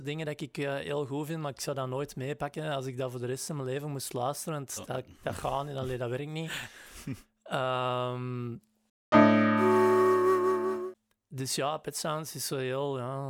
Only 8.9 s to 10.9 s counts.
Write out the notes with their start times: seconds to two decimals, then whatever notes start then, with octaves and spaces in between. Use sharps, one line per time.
9.12 A2 D4 D#5
9.58 F#4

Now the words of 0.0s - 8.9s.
dingen dat ik eh, heel goed vind, maar ik zou dat nooit meepakken als ik dat voor de rest van mijn leven moest luisteren. Want Oh. dat, dat gaat niet, allee, dat werkt niet. Ehm,